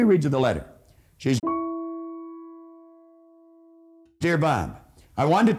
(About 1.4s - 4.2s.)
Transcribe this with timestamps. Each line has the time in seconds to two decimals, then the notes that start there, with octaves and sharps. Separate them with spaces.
1.43 E4 C#6